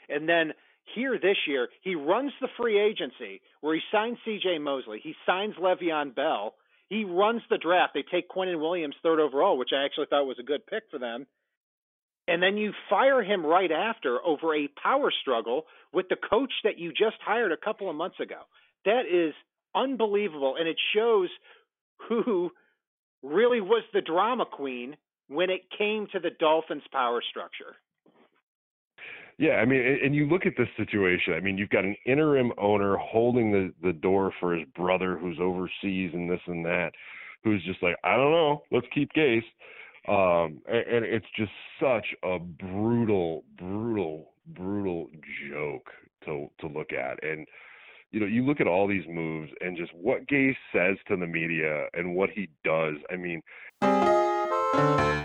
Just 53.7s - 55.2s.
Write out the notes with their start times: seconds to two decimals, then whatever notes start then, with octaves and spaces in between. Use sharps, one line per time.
53.82 G3 C4 G#4
54.02 F4 D#5
54.51 A4 C5
54.73 D3 C#4
54.98 D2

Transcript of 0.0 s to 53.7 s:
And then here this year, he runs the free agency where he signs CJ Mosley, he signs Le'Veon Bell, he runs the draft. They take Quinnen Williams third overall, which I actually thought was a good pick for them. And then you fire him right after over a power struggle with the coach that you just hired a couple of months ago. That is unbelievable. And it shows who really was the drama queen when it came to the Dolphins' power structure. Yeah, I mean, and you look at this situation. I mean, you've got an interim owner holding the the door for his brother who's overseas and this and that, who's just like, I don't know, let's keep Gase. Um, and, and it's just such a brutal, brutal, brutal joke to to look at. And you know, you look at all these moves and just what Gase says to the media and what he does. I mean,